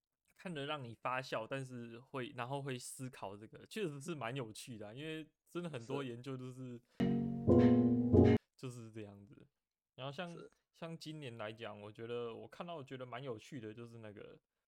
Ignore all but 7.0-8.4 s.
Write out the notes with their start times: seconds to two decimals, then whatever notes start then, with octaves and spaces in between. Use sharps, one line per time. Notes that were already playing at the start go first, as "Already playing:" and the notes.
Already playing: C#3 F#3 A#3
7.47 A#2 G#3 B3 F4 B4
8.13 A#2 G#3 C#4 F#4